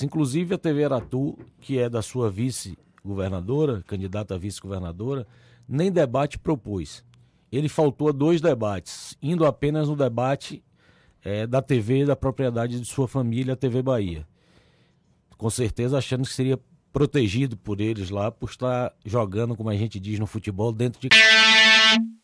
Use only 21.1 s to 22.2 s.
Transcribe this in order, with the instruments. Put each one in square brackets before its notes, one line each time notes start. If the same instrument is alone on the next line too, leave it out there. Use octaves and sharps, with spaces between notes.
[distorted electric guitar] A3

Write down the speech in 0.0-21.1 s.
Inclusive a TV Aratu, que é da sua vice-governadora, candidata a vice-governadora, nem debate propôs. Ele faltou a dois debates, indo apenas no debate é, da TV da propriedade de sua família, a TV Bahia. Com certeza achando que seria protegido por eles lá por estar jogando, como a gente diz no futebol, dentro de